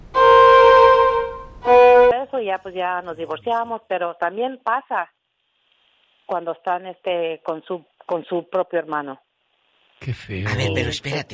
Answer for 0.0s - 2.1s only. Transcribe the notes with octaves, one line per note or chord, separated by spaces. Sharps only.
A#4 C5
B3 B4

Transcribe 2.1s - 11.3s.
eso y ya pues ya nos divorciamos, pero también pasa cuando están este con su con su propio hermano. Qué feo. A ver, pero espérate,